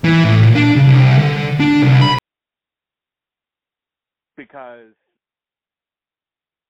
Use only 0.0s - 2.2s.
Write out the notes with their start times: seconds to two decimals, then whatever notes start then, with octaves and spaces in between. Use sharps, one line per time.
0.04 E3
0.24 A2
0.43 A#2
0.56 D4
0.76 C#3
0.88 C2
1.19 D3
1.60 D4
1.82 C2
2.01 B5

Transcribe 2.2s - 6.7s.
because